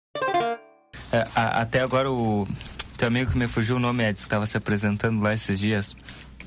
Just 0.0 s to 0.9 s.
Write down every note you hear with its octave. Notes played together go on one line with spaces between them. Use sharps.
D5
C5
G4
F4
A#3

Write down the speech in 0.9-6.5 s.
é, a- até agora o teu amigo que me fugiu o nome, Edson, que estava se apresentando lá esses dias.